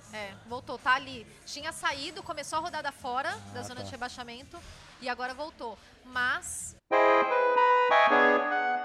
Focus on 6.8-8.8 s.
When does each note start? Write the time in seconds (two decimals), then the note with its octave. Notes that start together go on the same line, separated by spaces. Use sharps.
6.92 E4 G#4 C5 D#5 G5
7.30 B4
7.57 B4 A#5 B5
7.91 D#5 E5 G5 G#5 C#6 D#6
8.10 B3 D4 G#4 C#5
8.50 F#5